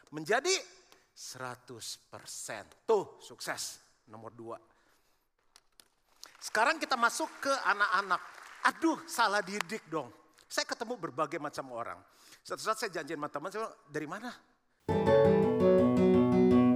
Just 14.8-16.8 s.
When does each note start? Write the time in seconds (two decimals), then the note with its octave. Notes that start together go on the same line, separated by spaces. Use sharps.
14.89 E3 G3 A4
15.06 C#3 A4
15.24 E3 G3
15.42 B2
15.60 F#3
15.78 B2
15.97 F#3
16.14 B2
16.32 F#3
16.51 B2